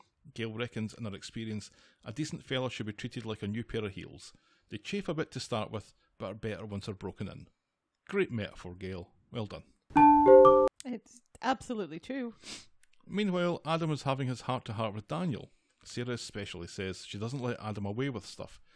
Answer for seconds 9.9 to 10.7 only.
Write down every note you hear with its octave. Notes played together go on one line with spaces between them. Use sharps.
D4 A5
G4 C5
D6